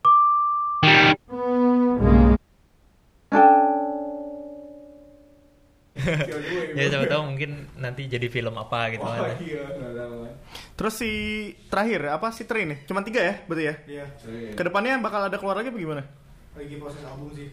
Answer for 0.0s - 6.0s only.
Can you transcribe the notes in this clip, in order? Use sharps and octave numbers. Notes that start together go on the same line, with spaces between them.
D6
D#3 G3
B3
B1 G2 C#3 G#3 A#3
C#4 D4 A4 G5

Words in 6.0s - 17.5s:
ya ya siapa tahu mungkin nanti jadi film apa gitu oh kan iya. Terus si terakhir apa si Tri nih? Cuman tiga ya, berarti ya? Iya. Ke depannya bakal ada keluar lagi apa gimana? Lagi proses album sih.